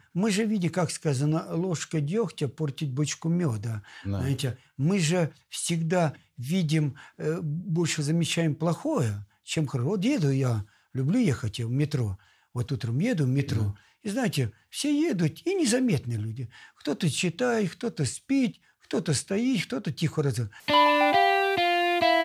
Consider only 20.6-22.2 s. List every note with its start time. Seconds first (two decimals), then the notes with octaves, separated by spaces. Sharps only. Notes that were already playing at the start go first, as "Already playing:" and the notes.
20.70 D4 B5
20.86 A5
21.01 G5
21.13 G4 F5
21.58 F4
22.02 E4 F5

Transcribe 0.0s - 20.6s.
Мы же видим, как сказано, ложка дегтя портит бочку меда. Да. Знаете, мы же всегда видим, э, больше замечаем плохое, чем хорошее. Вот еду я, люблю ехать в метро– вот утром еду в метро, да. и знаете, все едут, и незаметные люди. Кто-то читает, кто-то спит, кто-то стоит, кто-то тихо раз...